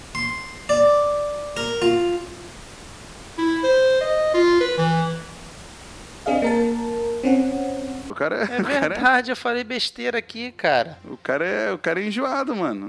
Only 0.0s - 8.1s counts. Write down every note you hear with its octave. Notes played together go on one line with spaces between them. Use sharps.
C6
D5
A#4
F4
E4
C5
D#5
F4
B4
E3
C4 D4 G#4 D#5 F5
A#3 A#4 A5
C4 C#4 F#5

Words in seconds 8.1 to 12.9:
O cara é, É é, verdade, eu falei besteira aqui, cara. o cara é, o cara é enjoado, mano.